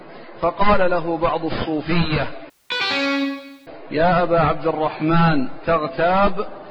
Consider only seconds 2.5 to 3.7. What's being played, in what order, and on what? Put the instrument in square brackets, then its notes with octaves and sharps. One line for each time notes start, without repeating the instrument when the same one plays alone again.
[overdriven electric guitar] B4
G4
C#4